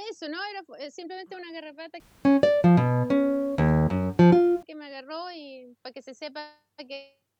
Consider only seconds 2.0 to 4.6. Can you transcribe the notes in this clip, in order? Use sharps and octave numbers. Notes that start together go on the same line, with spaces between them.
C#4
D5
F3
B2
C#4
D#2
F#2
F3
F4